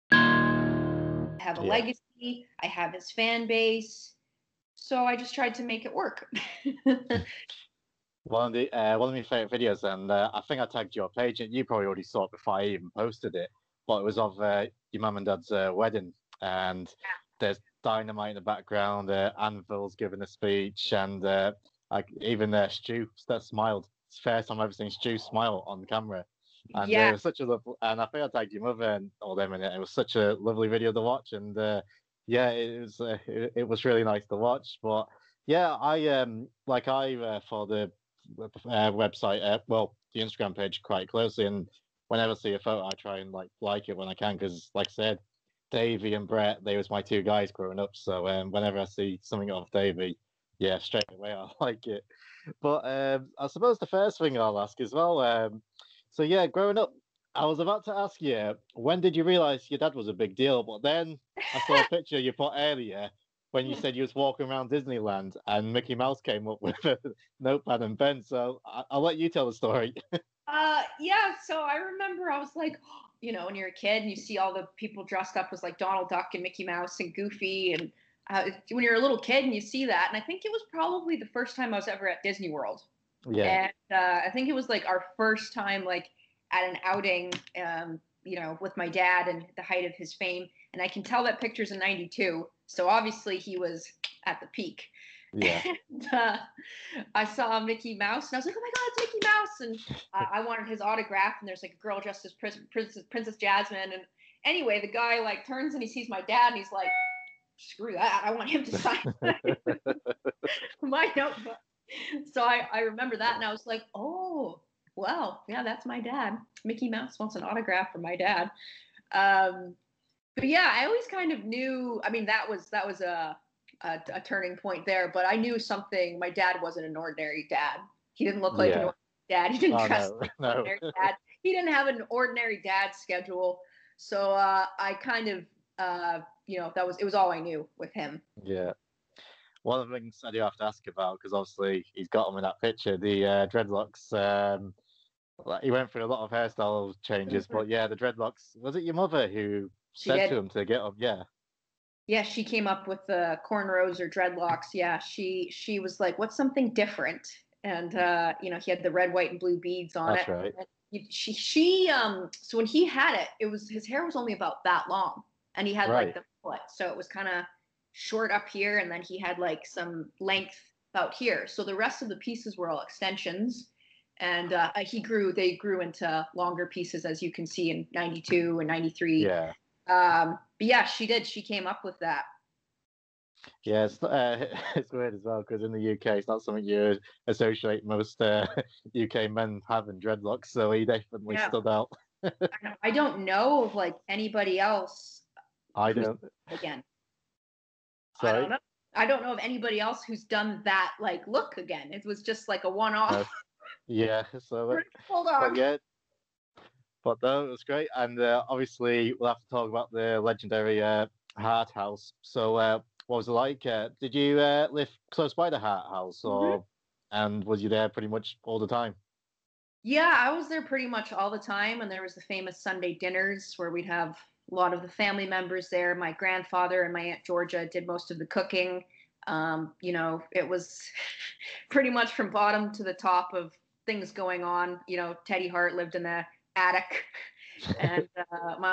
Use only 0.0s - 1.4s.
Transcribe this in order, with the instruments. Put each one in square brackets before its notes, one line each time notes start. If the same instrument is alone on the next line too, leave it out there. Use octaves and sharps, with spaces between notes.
[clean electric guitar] D#2 A#2 C6 [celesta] G#6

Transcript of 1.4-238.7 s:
have a yeah. legacy. I have his fan base. So I just tried to make it work. one of the uh, one of my favorite videos, and uh, I think I tagged your page, and you probably already saw it before I even posted it. But it was of uh, your mum and dad's uh, wedding, and there's dynamite in the background. Uh, Anvil's giving a speech, and uh, like even uh, Stu that smiled. It's the first time I've ever seen Stu smile on camera. And Yeah. uh, it was such a lovely, and I think I tagged your mother and all them in it. It was such a lovely video to watch, and uh, yeah, it was uh, it, it was really nice to watch. But yeah, I um like I uh, for the website, uh, well, the Instagram page quite closely, and whenever I see a photo, I try and like like it when I can, because like I said, Davey and Bret, they was my two guys growing up. So um, whenever I see something off Davey, yeah, straight away I like it. But um, I suppose the first thing I'll ask as well. Um, so yeah, growing up, I was about to ask you when did you realize your dad was a big deal? But then I saw a picture you put earlier when you said you was walking around Disneyland and Mickey Mouse came up with a notepad and pen. So I- I'll let you tell the story. Uh, yeah. So I remember I was like, you know, when you're a kid and you see all the people dressed up as like Donald Duck and Mickey Mouse and Goofy, and uh, when you're a little kid and you see that, and I think it was probably the first time I was ever at Disney World. yeah, And uh, I think it was like our first time like at an outing, um, you know, with my dad and the height of his fame. And I can tell that picture's in '92, so obviously he was at the peak. Yeah, And, uh, I saw Mickey Mouse, and I was like, "Oh my God, it's Mickey Mouse!" And uh, I wanted his autograph. And there's like a girl dressed as Prin- Princess Princess Jasmine. And anyway, the guy like turns and he sees my dad, and he's like, "Screw that! I want him to sign my notebook." So I I remember that, and I was like, "Oh, well, yeah, that's my dad. Mickey Mouse wants an autograph from my dad." Um, but yeah, I always kind of knew. I mean, that was that was a a, a turning point there. But I knew something. My dad wasn't an ordinary dad. He didn't look like an ordinary dad. He didn't Oh, dress no, like an ordinary dad. He didn't have an ordinary dad schedule. So uh, I kind of, uh, you know, that was it was all I knew with him. yeah. One of the things I do have to ask about because obviously he's got them in that picture, the uh, dreadlocks. Um, he went through a lot of hairstyle changes, but yeah, the dreadlocks. Was it your mother who She said did. to him to get them? Yeah, Yeah, she came up with the cornrows or dreadlocks. Yeah, she she was like, "What's something different?" And uh, you know, he had the red, white, and blue beads on That's it. right. He- she she um so when he had it, it was his hair was only about that long, and he had Right. like the foot, so it was kind of short up here, and then he had like some length out here. So the rest of the pieces were all extensions. And uh, he grew, they grew into longer pieces, as you can see in 92 and 93. yeah, Um, but yeah, she did. She came up with that. yeah. It's, uh, it's weird as well because in the UK, it's not something you associate most uh, UK men having dreadlocks. So he definitely Yeah. stood out. I don't- know of like anybody else I don't. again. I Sorry. don't know. I don't know of anybody else who's done that like look again. It was just like a one-off. Yeah. So. Hold on. yeah, but no, it was great, and uh, obviously we'll have to talk about the legendary uh, Hart House. So, uh, what was it like? Uh, did you uh, live close by the Hart House, or and was you there pretty much all the time? Yeah, I was there pretty much all the time, and there was the famous Sunday dinners where we'd have a lot of the family members there. My grandfather and my aunt Georgia did most of the cooking. Um, you know, it was pretty much from bottom to the top of things going on. You know, Teddy Hart lived in the attic, and uh, my